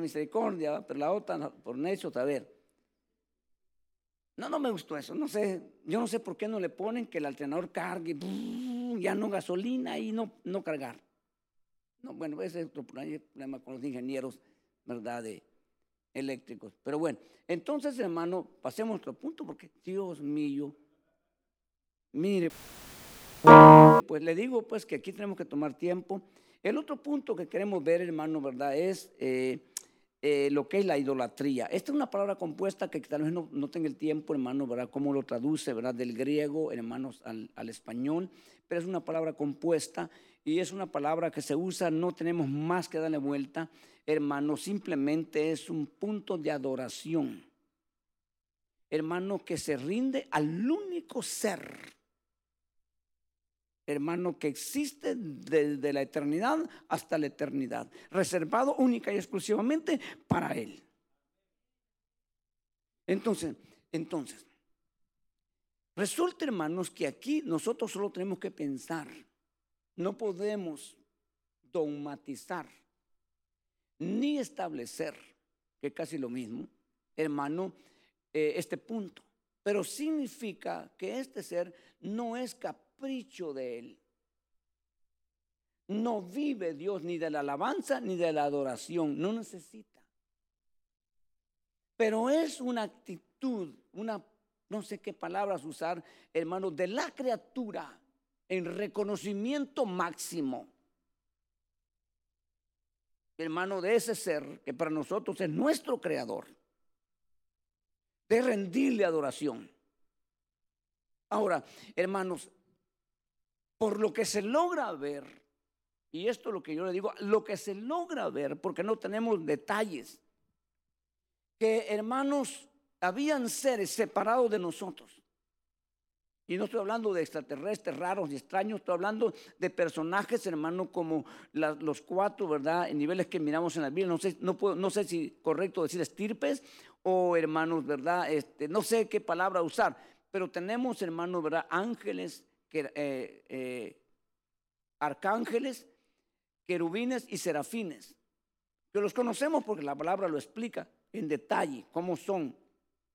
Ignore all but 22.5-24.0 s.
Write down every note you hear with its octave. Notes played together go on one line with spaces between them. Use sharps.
D#3 A#3 C#5 B5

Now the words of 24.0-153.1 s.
pues le digo pues que aquí tenemos que tomar tiempo. El otro punto que queremos ver, hermano, ¿verdad? Es eh, eh, lo que es la idolatría. Esta es una palabra compuesta que tal vez no, tenga el tiempo, hermano, ¿verdad? Cómo lo traduce, ¿verdad? Del griego, hermanos, al, español, pero es una palabra compuesta y es una palabra que se usa, no tenemos más que darle vuelta, hermano, simplemente es un punto de adoración. Hermano, que se rinde al único ser hermano, que existe desde la eternidad hasta la eternidad, reservado única y exclusivamente para Él. Entonces, entonces, resulta, hermanos, que aquí nosotros solo tenemos que pensar, no podemos dogmatizar ni establecer, que es casi lo mismo, hermano, eh, este punto. Pero significa que este ser no es capaz de él. No vive Dios ni de la alabanza ni de la adoración, no necesita. Pero es una actitud, una, no sé qué palabras usar, hermano, de la criatura en reconocimiento máximo. Hermano, de ese ser que para nosotros es nuestro creador, de rendirle adoración. Ahora, hermanos, por lo que se logra ver, y esto es lo que yo le digo, lo que se logra ver, porque no tenemos detalles, que hermanos, habían seres separados de nosotros. Y no estoy hablando de extraterrestres raros y extraños, estoy hablando de personajes, hermanos, como los cuatro, ¿verdad? En niveles que miramos en la Biblia. No sé, no, puedo, no sé si correcto decir estirpes o hermanos, ¿verdad? Este, no sé qué palabra usar, pero tenemos, hermanos, ¿verdad? Ángeles, eh, eh, arcángeles, querubines y serafines, que los conocemos porque la palabra lo explica en detalle, cómo son.